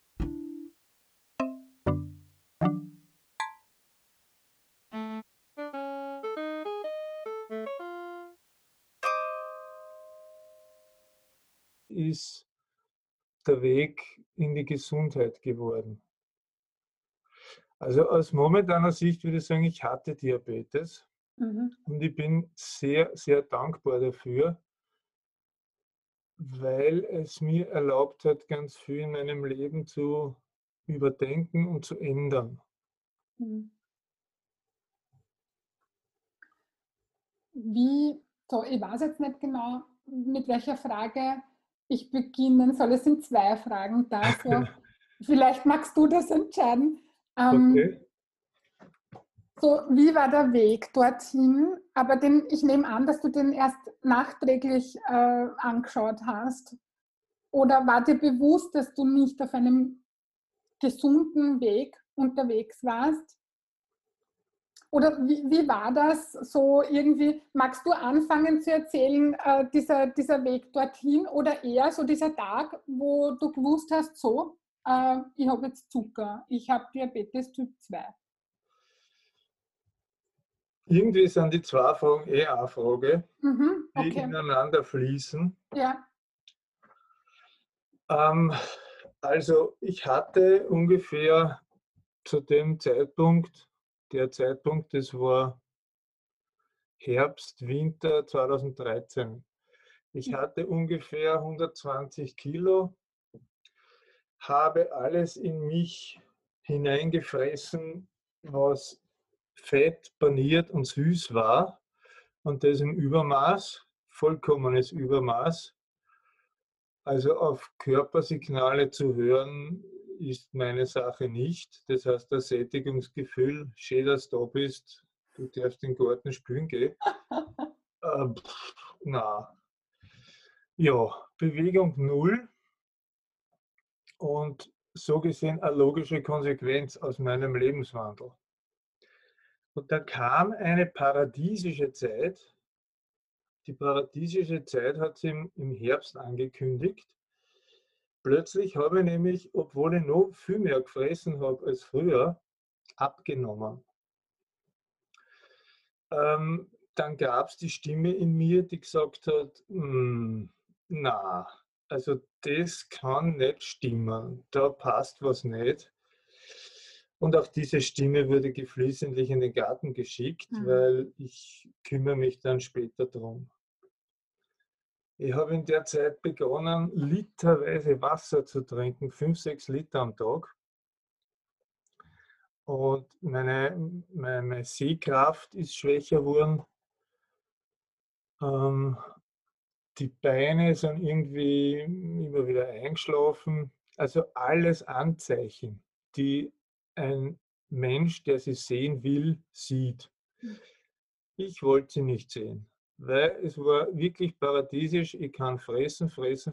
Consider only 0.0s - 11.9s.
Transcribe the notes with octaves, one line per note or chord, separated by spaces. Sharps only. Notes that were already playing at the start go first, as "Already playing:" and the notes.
D4 E4
C4 D#5 E5
F#2 D3 B3 D4
D#3 F3 F#3 D4
A5 A#5 C6 G#6 B6 D7
A3
D4
C#4
A4
D#4
G#4
D#5
A4
A3
C#5
F4
C5 D#5 D6 D#6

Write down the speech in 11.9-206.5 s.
ist der Weg in die Gesundheit geworden. Also aus momentaner Sicht würde ich sagen, ich hatte Diabetes. Mhm. Und ich bin sehr, sehr dankbar dafür, weil es mir erlaubt hat, ganz viel in meinem Leben zu überdenken und zu ändern. Mhm. Wie, so, ich weiß jetzt nicht genau, mit welcher Frage ich beginnen soll. Es sind zwei Fragen da. So. Vielleicht magst du das entscheiden. Ähm, okay. So, wie war der Weg dorthin? Aber den, ich nehme an, dass du den erst nachträglich äh, angeschaut hast. Oder war dir bewusst, dass du nicht auf einem gesunden Weg unterwegs warst? Oder wie, wie war das so irgendwie? Magst du anfangen zu erzählen, äh, dieser, dieser Weg dorthin oder eher so dieser Tag, wo du gewusst hast, so, äh, ich habe jetzt Zucker, ich habe Diabetes Typ 2? Irgendwie sind die zwei Fragen eh eine Frage, mhm, okay. die ineinander fließen. Ja. Ähm, also ich hatte ungefähr zu dem Zeitpunkt, der Zeitpunkt, das war Herbst, Winter 2013. Ich mhm. hatte ungefähr 120 Kilo, habe alles in mich hineingefressen, was fett, paniert und süß war und das im Übermaß, vollkommenes Übermaß. Also auf Körpersignale zu hören, ist meine Sache nicht. Das heißt, das Sättigungsgefühl, schön, dass du da bist, du darfst den Garten spülen gehen. äh, na. Ja, Bewegung null und so gesehen eine logische Konsequenz aus meinem Lebenswandel. Und da kam eine paradiesische Zeit. Die paradiesische Zeit hat sie im, im Herbst angekündigt. Plötzlich habe ich nämlich, obwohl ich noch viel mehr gefressen habe als früher, abgenommen. Ähm, dann gab es die Stimme in mir, die gesagt hat, hm, na, also das kann nicht stimmen, da passt was nicht. Und auch diese Stimme wurde geflissentlich in den Garten geschickt, mhm. weil ich kümmere mich dann später drum. Ich habe in der Zeit begonnen, literweise Wasser zu trinken, fünf, sechs Liter am Tag. Und meine, meine Sehkraft ist schwächer geworden. Ähm, die Beine sind irgendwie immer wieder eingeschlafen. Also alles Anzeichen, die ein Mensch, der sie sehen will, sieht. Ich wollte sie nicht sehen, weil es war wirklich paradiesisch. Ich kann fressen, fressen,